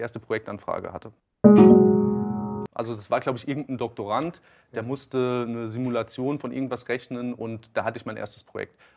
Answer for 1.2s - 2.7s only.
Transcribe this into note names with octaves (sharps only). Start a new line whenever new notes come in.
G#3
F#3
G#3